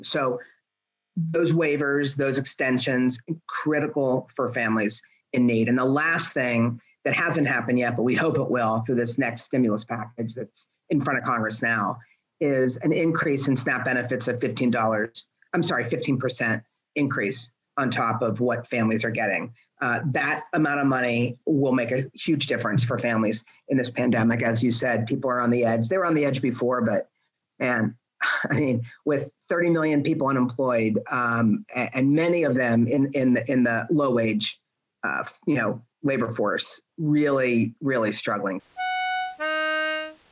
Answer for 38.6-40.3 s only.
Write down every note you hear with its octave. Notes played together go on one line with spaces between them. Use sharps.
F#5
D#4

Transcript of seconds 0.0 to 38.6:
So those waivers, those extensions, critical for families in need. And the last thing that hasn't happened yet, but we hope it will through this next stimulus package that's in front of Congress now, is an increase in SNAP benefits of $15. I'm sorry, 15% increase on top of what families are getting. Uh, that amount of money will make a huge difference for families in this pandemic. As you said, people are on the edge. They were on the edge before, but man, I mean, with 30 million people unemployed, um, and many of them in in the, in the low wage, uh, you know, labor force really, really struggling.